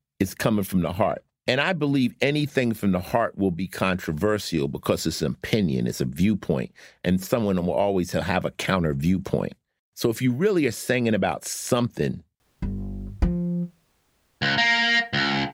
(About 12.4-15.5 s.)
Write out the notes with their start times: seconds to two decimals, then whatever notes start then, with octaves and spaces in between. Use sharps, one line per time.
12.62 G1
13.22 F3
14.42 C#2
14.58 A#3
15.13 C#2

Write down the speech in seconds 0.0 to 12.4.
is coming from the heart. And I believe anything from the heart will be controversial because it's an opinion, it's a viewpoint, and someone will always have a counter viewpoint. So if you really are singing about something,